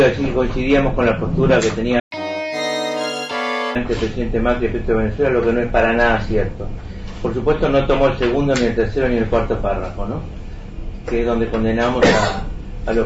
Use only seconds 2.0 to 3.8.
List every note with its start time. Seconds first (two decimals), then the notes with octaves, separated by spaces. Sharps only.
2.14 G2 F#3 D#4
2.53 D3 B3 A#6 C7
2.96 C6 F6 G#6
3.31 B3 A4 C#5 D5 F5 B5